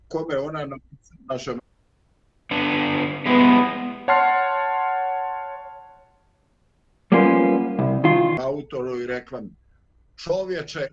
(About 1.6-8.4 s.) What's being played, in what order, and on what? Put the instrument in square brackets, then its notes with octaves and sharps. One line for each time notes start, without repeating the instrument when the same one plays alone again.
[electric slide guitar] D3 B3 D4
[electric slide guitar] G3 G#3 E4 [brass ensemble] B3
[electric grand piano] C#5 F#5 A5 C6 F6 C7
[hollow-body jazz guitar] G3 A#3 B3 C#4 F4 C5
C2
D#3 F4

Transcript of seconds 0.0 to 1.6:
kome ona na našem